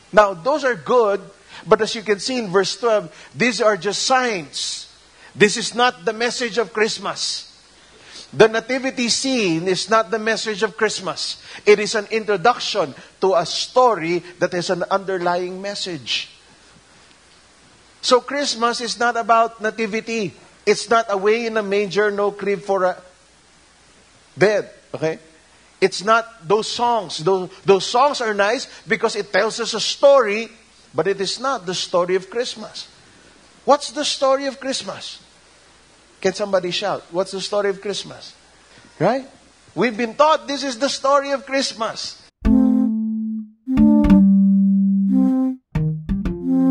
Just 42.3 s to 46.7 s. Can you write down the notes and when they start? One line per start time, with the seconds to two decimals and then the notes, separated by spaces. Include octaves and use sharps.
42.45 A3 C4
43.67 C4
43.77 A3 D4
44.04 F3
44.10 G3
45.09 C4
45.75 D#3
46.09 G3
46.25 F3
46.42 C4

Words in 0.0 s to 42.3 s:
Now, those are good, but as you can see in verse 12, these are just signs. This is not the message of Christmas. The nativity scene is not the message of Christmas. It is an introduction to a story that has an underlying message. So Christmas is not about nativity. It's not away in a manger, no crib for a bed. Okay? It's not those songs. Those, those songs are nice because it tells us a story, but it is not the story of Christmas. What's the story of Christmas? Can somebody shout? What's the story of Christmas? Right? We've been taught this is the story of Christmas.